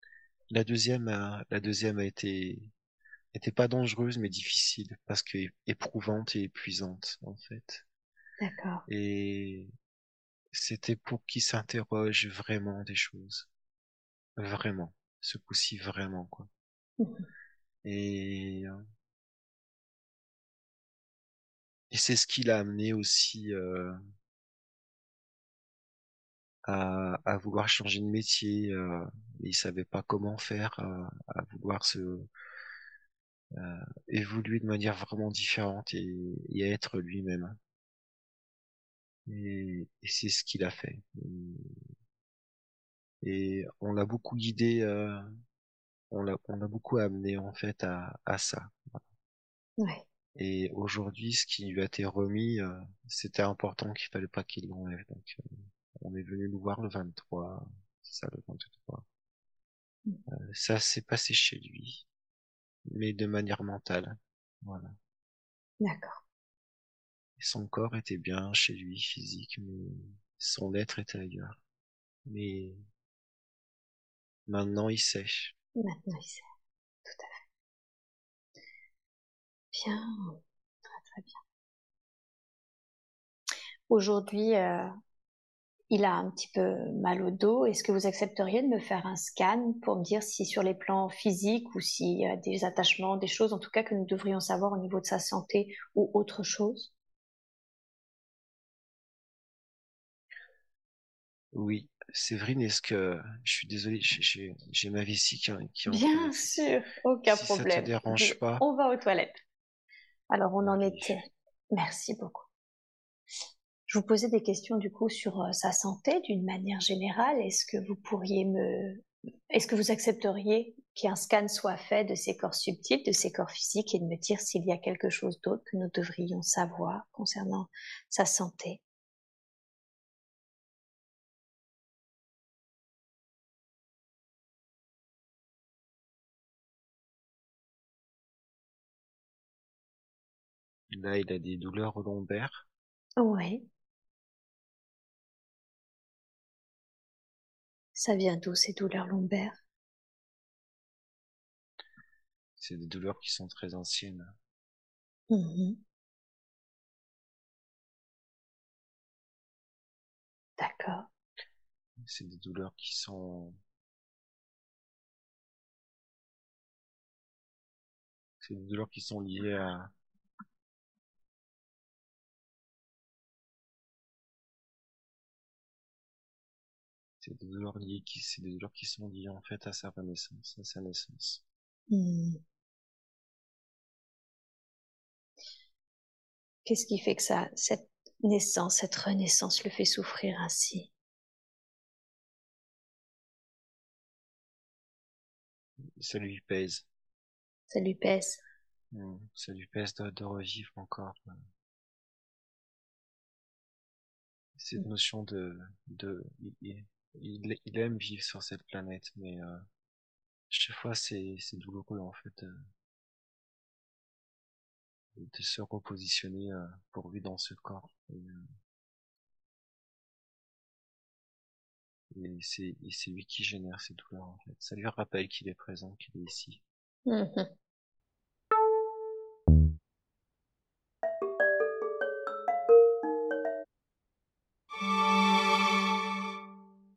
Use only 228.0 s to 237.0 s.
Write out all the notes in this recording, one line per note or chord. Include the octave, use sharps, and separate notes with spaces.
A4
D#2
E5
G4
D5
A4
G#4
C#5
E6
F5
A#4
D#4
C#5
E5
G3 A4 C#6 D6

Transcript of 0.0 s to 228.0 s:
La deuxième, a, la deuxième a été, était pas dangereuse mais difficile parce que éprouvante et épuisante en fait. D'accord. Et c'était pour qu'il s'interroge vraiment des choses, vraiment, ce coup-ci vraiment quoi. Et euh, et c'est ce qui l'a amené aussi euh, à, vouloir changer de métier. Euh, il savait pas comment faire, euh, à vouloir se évoluer de manière vraiment différente et, et être lui-même. Et, et c'est ce qu'il a fait. Et, et on l'a beaucoup guidé, euh, on l'a on a beaucoup amené en fait à, à ça. Ouais. Et aujourd'hui, ce qui lui a été remis, euh, c'était important qu'il fallait pas qu'il l'enlève. Donc, euh, on est venu nous voir le 23, c'est ça le 23. Mm. Euh, ça s'est passé chez lui, mais de manière mentale. Voilà. D'accord. Son corps était bien chez lui, physique, mais son être était ailleurs. Mais maintenant, il sait. Maintenant, il sait. Tout à fait. Bien. Très, très bien. Aujourd'hui, euh, il a un petit peu mal au dos. Est-ce que vous accepteriez de me faire un scan pour me dire si sur les plans physiques ou s'il y a des attachements, des choses en tout cas que nous devrions savoir au niveau de sa santé ou autre chose? Oui, Séverine, est-ce que je suis désolé, j'ai j'ai ma vessie qui, qui Bien sûr, aucun si problème. ça te dérange pas. On va aux toilettes. Alors on en était. Merci beaucoup. Je vous posais des questions du coup sur euh, sa santé d'une manière générale. Est-ce que vous pourriez me, est-ce que vous accepteriez qu'un scan soit fait de ces corps subtils, de ces corps physiques et de me dire s'il y a quelque chose d'autre que nous devrions savoir concernant sa santé? Là, il a des douleurs lombaires. Oui. Ça vient d'où ces douleurs lombaires? C'est des douleurs qui sont très anciennes. Mhm. D'accord. C'est des douleurs qui sont... C'est des douleurs qui sont liées à... C'est des douleurs liées qui, c'est des douleurs qui sont liées en fait à sa renaissance, à sa naissance. Hmm. Qu'est-ce qui fait que ça, cette naissance, cette renaissance le fait souffrir ainsi? Ça lui pèse. Ça lui pèse Hmm, Ça lui pèse de, de revivre encore. euh, Cette notion de, il- aime vivre sur cette planète, mais euh, chaque fois c'est, douloureux en fait euh, de se repositionner euh, pour lui dans ce corps. Et, et c'est, lui qui génère ces douleurs en fait. Ça lui rappelle qu'il est présent, qu'il est ici. Mhm.